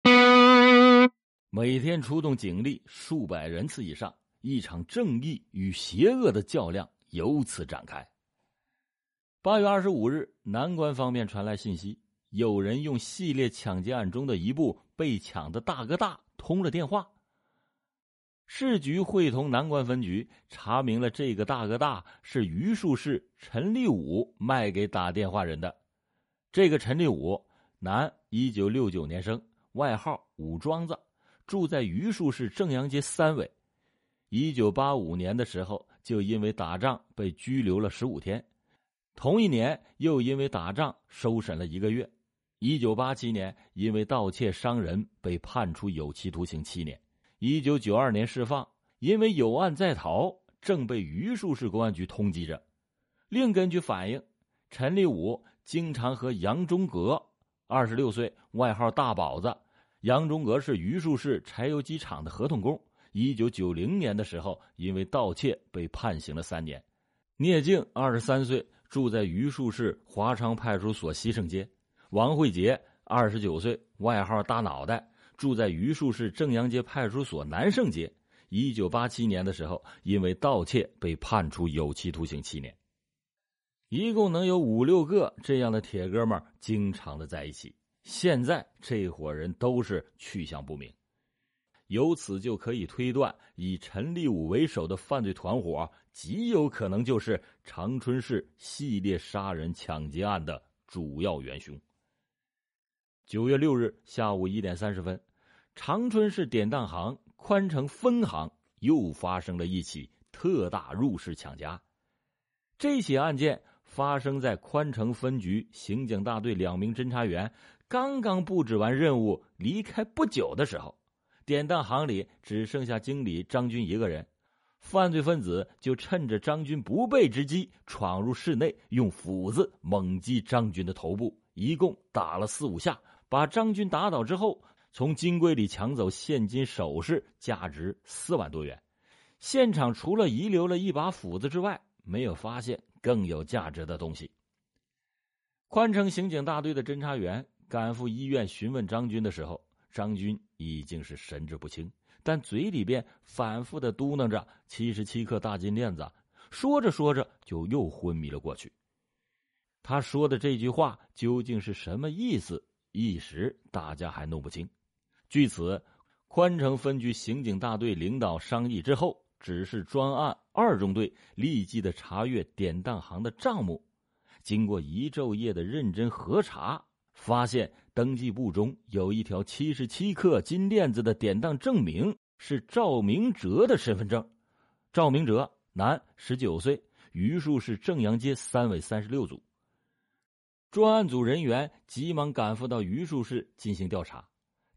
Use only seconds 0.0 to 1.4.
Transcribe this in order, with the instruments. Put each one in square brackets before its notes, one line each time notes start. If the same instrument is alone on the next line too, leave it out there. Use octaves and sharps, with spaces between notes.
[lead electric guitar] B3